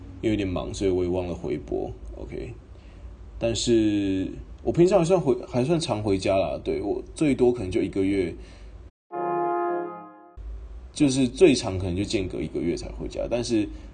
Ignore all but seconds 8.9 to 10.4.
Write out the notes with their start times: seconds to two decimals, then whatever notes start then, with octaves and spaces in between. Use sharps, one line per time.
9.12 F2 D#3 F#3 F4 G#4
9.64 G#2 F3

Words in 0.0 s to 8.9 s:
因为有点忙，所以我也忘了回拨。OK，但是我平常还算回，还算常回家啦。对我最多可能就一个月，